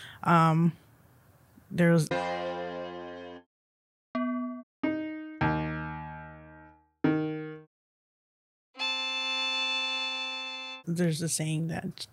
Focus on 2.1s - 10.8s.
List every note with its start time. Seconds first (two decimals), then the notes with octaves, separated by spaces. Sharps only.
2.11 F2 F4 C5
4.15 B3
4.83 D#4
5.41 D#2
7.04 D#3
8.76 C4 A5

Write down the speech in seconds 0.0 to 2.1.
Um, there's